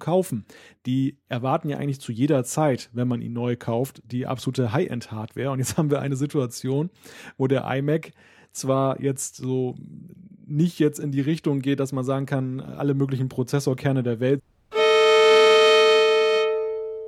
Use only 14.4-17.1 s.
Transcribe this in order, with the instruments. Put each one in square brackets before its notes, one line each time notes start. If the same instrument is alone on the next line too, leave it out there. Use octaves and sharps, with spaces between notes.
[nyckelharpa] A4 D#5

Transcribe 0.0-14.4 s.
kaufen, die erwarten ja eigentlich zu jeder Zeit, wenn man ihn neu kauft, die absolute High-End-Hardware. Und jetzt haben wir eine Situation, wo der iMac zwar jetzt so nicht jetzt in die Richtung geht, dass man sagen kann, alle möglichen Prozessorkerne der Welt